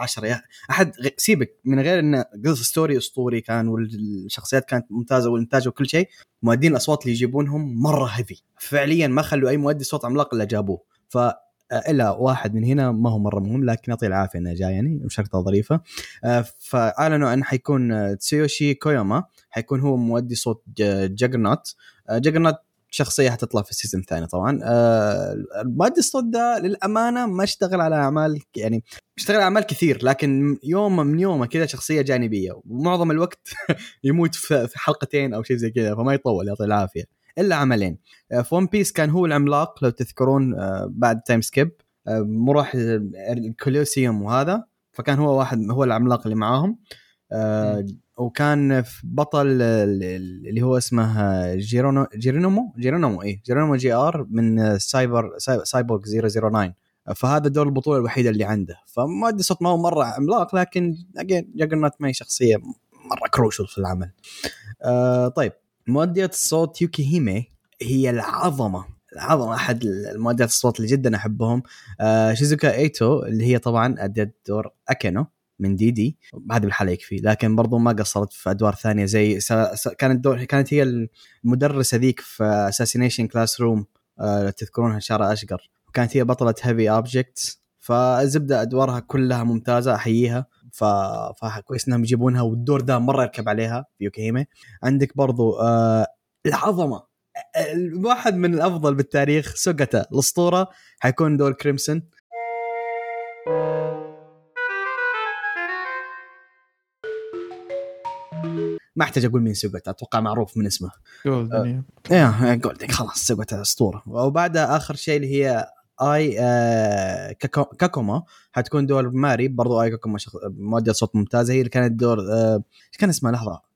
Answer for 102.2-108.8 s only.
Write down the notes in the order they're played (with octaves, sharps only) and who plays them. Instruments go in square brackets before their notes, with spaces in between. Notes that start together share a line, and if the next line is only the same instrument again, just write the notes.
[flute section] A#4 F5
[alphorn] D#3 [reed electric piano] B4 [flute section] C#5
[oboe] B4
G4
C5
B4
A4
G#5
G#5
F4
F#4
C5
[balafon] A4
F4
F#5
C#5
A#5
E3
E4
G#4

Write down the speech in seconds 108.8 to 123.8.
ما أحتاج أقول مين سوغاتا أتوقع معروف من اسمه. golden إيه golden خلاص سوغاتا أسطورة. وبعدها آخر شيء اللي هي آي آه كاكو كاكوما. حتكون دور ماري برضو آي كاكوما شخ... مؤدية صوت ممتازه هي اللي كانت دور آه إيش كان اسمها؟ لحظة